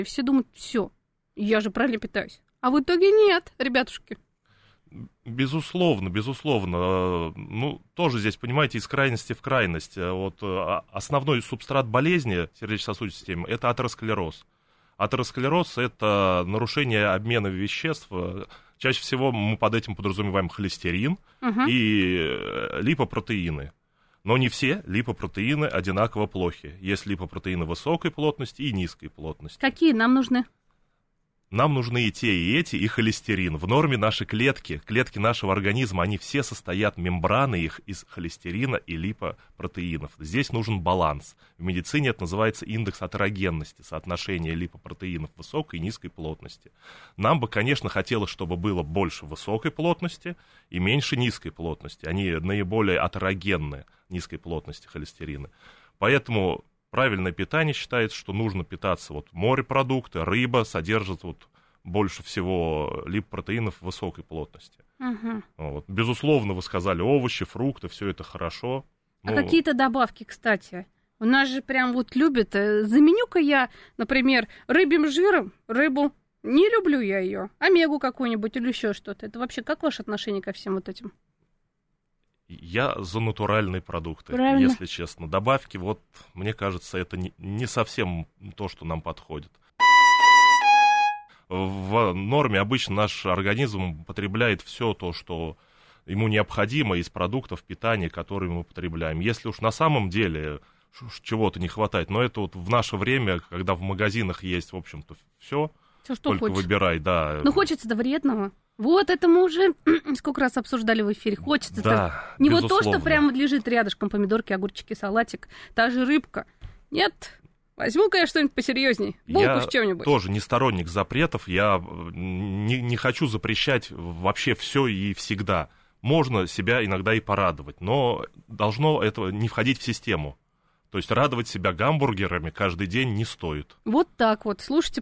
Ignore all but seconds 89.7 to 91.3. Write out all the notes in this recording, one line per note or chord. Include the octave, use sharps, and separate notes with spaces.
B5
B5
G#5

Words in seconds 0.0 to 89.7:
все думают, все, я же правильно питаюсь. А в итоге нет, ребятушки. Безусловно, безусловно. Ну, тоже здесь, понимаете, из крайности в крайность. Вот а, основной субстрат болезни сердечно-сосудистой системы– это атеросклероз. Атеросклероз– это нарушение обмена веществ. Чаще всего мы под этим подразумеваем холестерин угу. и э, липопротеины. Но не все липопротеины одинаково плохи. Есть липопротеины высокой плотности и низкой плотности. Какие нам нужны? Нам нужны и те, и эти, и холестерин. В норме наши клетки, клетки нашего организма, они все состоят, мембраны их из холестерина и липопротеинов. Здесь нужен баланс. В медицине это называется индекс атерогенности, соотношение липопротеинов высокой и низкой плотности. Нам бы, конечно, хотелось, чтобы было больше высокой плотности и меньше низкой плотности. Они наиболее атерогенны низкой плотности холестерина. Поэтому правильное питание считается, что нужно питаться вот морепродукты, рыба содержит вот больше всего липопротеинов высокой плотности. Угу. Вот. Безусловно, вы сказали, овощи, фрукты, все это хорошо. А ну, какие-то добавки, кстати? У нас же прям вот любят. Э, заменю-ка я, например, рыбьим жиром рыбу. Не люблю я ее. Омегу какую-нибудь или еще что-то. Это вообще как ваше отношение ко всем вот этим? Я за натуральные продукты, Правильно. если честно. Добавки, вот, мне кажется, это не, не совсем то, что нам подходит.